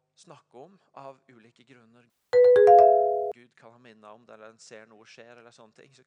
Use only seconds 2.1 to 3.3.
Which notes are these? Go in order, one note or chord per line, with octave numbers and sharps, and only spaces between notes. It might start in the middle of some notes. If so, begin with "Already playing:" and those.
B4
B4
G#4
F5
E5